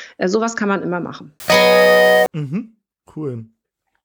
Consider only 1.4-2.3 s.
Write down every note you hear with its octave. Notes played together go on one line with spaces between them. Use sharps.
F#3 B3 G#4 D#5